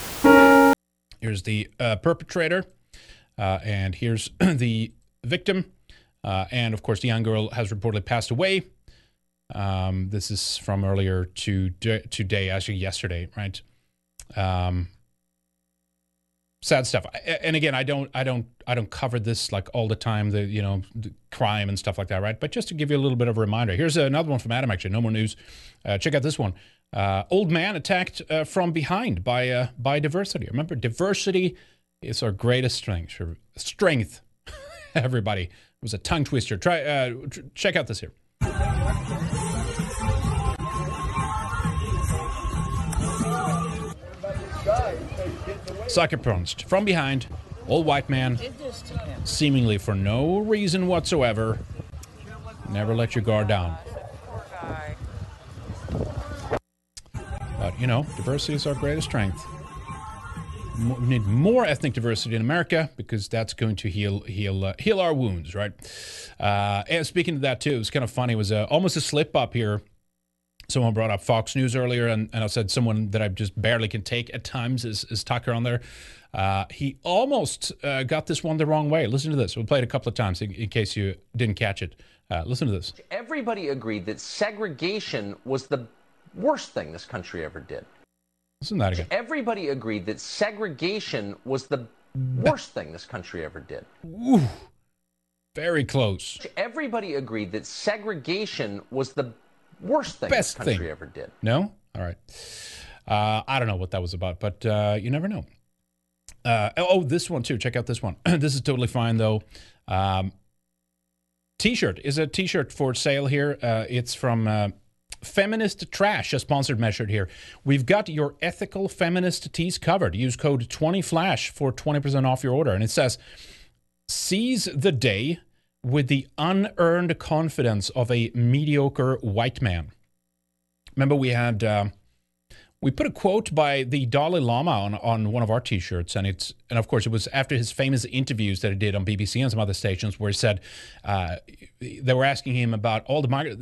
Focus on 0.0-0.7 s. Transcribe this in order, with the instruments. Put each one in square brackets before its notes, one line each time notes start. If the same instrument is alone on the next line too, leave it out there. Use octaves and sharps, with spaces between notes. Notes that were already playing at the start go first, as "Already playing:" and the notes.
[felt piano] C#4 [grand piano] A#4